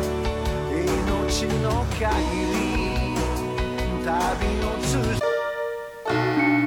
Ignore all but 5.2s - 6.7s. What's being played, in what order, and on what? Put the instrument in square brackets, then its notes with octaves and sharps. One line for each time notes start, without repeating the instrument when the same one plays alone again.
[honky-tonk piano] A#4 D5
B1 F#4 A4
[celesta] D4 C#7